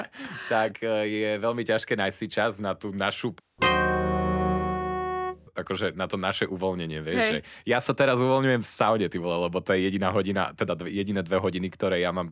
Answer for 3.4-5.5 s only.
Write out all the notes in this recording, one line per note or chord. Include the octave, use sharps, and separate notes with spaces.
D#2 F#3 F#4 C5 D#5 G5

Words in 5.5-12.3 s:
akože na to naše uvoľnenie, vieš. Že ja sa teraz uvoľňujem v saune, ty vole, lebo to je jediná hodina, teda dve, jediné dve hodiny, ktoré ja mám